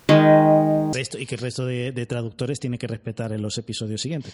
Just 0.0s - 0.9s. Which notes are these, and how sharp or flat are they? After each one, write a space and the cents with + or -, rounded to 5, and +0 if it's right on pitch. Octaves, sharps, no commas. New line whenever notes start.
D#3 +0 G#3 -15